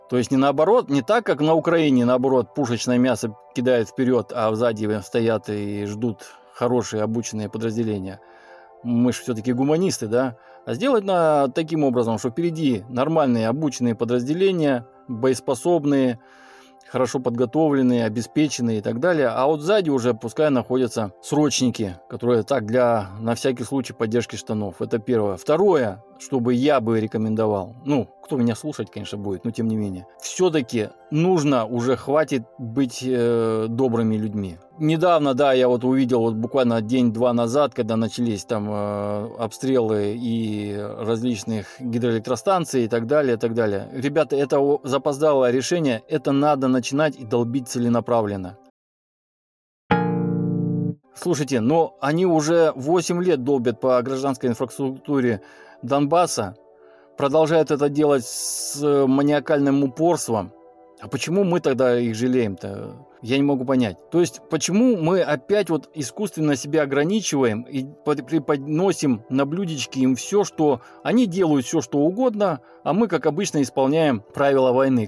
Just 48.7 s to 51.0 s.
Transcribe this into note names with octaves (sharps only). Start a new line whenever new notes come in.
A#2 D3 F3 A#4 G#5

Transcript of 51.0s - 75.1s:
Слушайте, но они уже 8 лет долбят по гражданской инфраструктуре Донбасса, продолжают это делать с маниакальным упорством. А почему мы тогда их жалеем-то? Я не могу понять. То есть, почему мы опять вот искусственно себя ограничиваем и преподносим на блюдечке им все, что они делают все, что угодно, а мы, как обычно, исполняем правила войны.